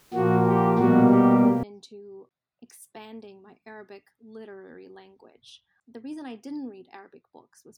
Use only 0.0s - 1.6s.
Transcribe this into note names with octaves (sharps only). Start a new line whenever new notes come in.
A#2 F3 A#3 F#4
G4
B2 G3 A#3 F#4
G4